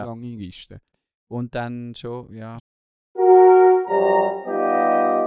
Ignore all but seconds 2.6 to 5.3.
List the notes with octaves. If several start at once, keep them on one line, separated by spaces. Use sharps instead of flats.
F#4 A#4
F#2 F3 G3 G4 A#5
G3 B3 D#4 F4 G4 D#5